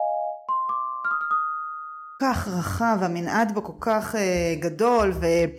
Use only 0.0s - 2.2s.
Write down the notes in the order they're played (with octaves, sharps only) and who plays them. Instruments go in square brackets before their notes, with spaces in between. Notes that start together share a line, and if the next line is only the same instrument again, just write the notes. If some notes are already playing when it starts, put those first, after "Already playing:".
Already playing: [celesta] D#5 F5 G#5
C6
D6
F6
D#6
F6
D#6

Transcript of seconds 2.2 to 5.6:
כך רחב המנעד בו כל כך אה, גדול